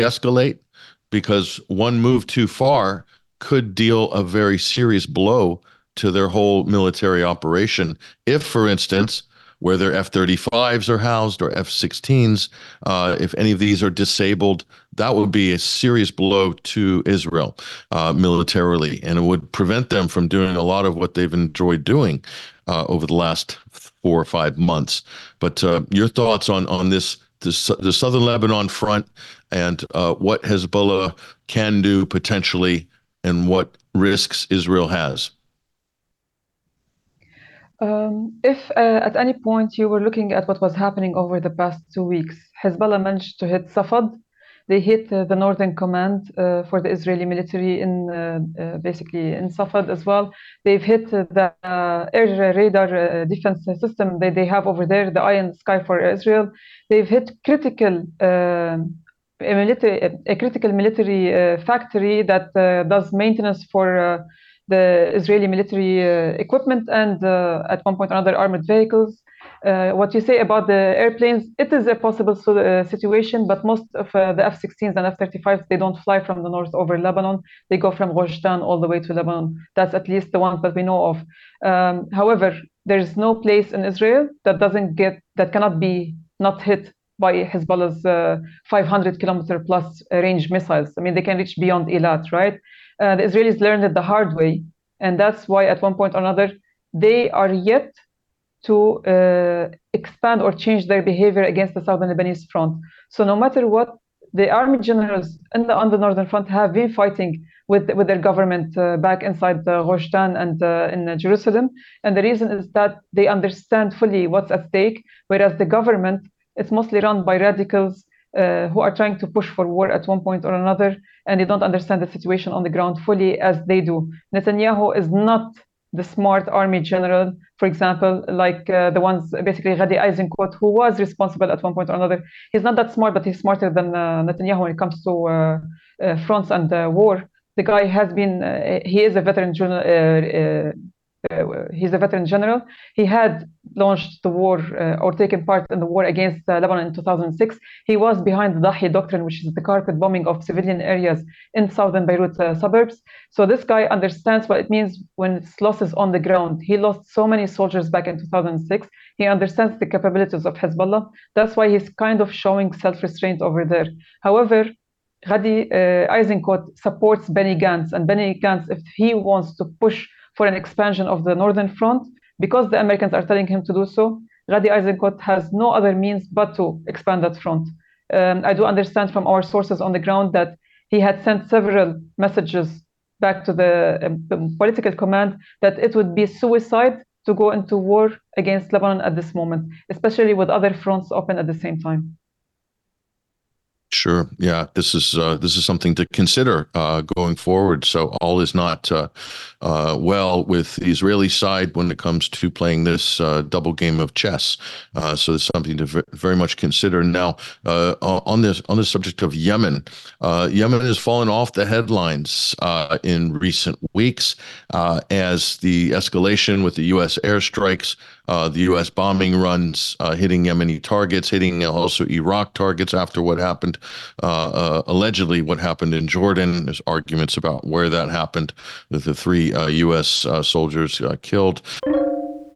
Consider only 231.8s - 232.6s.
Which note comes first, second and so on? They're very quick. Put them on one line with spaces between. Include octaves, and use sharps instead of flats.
C5 D4 D#4 C#5 F5